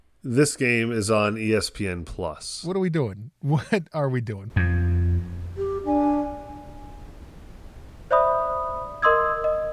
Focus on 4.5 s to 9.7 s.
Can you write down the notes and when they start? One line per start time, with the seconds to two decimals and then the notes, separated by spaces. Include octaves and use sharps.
4.56 F2
5.57 G4
5.86 D4 G#5
8.11 C5 D5 E5 B5 D#6
9.02 A#4 D#5 C6 D#6 E6 G#6
9.44 D#5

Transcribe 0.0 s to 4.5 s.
This game is on ESPN Plus. what are we doing? What are we doing?